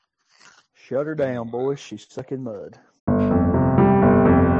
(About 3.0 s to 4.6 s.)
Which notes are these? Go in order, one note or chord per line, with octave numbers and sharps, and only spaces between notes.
G1
F2
C3
G3
G1
F2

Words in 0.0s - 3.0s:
Shut her down, boys. She's sucking mud.